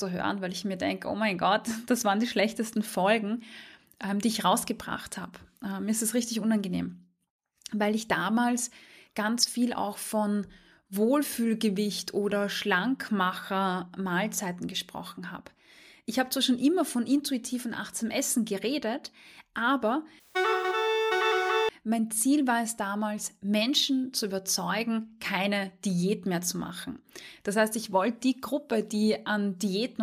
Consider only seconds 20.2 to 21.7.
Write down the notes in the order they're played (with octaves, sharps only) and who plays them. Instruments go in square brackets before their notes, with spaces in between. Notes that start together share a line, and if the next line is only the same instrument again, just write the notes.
[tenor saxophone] F#4
A4
F#4
F#4
A4
F#4
A4
F#4
A4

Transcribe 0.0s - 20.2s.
zu hören, weil ich mir denke, oh mein Gott, das waren die schlechtesten Folgen, ähm, die ich rausgebracht habe. Ähm, mir ist es richtig unangenehm, weil ich damals ganz viel auch von Wohlfühlgewicht oder Schlankmacher Mahlzeiten gesprochen habe. Ich habe zwar schon immer von intuitiven achtsam Essen geredet, aber